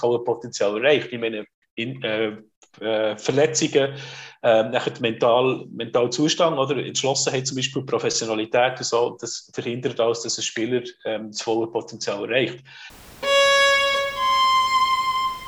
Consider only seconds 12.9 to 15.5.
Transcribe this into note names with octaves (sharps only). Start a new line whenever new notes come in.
C#5
C6